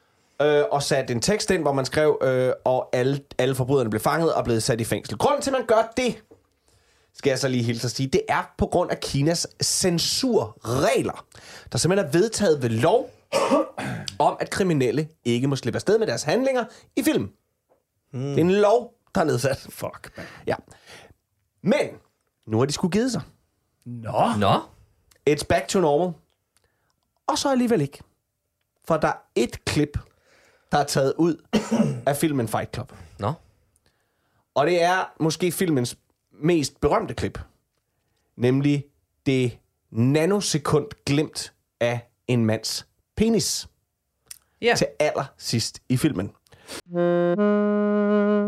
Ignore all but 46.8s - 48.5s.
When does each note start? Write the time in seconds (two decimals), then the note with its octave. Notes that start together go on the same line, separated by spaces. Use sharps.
46.89 F3
47.36 G#3